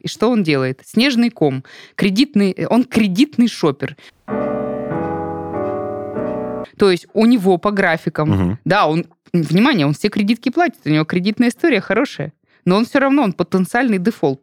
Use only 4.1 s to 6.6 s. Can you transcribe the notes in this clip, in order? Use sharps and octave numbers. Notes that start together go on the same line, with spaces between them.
C#2 B2 A3 D4
F#2 E3 G#3
A2 G#3 D4 F#4
B1 B2 A3 D4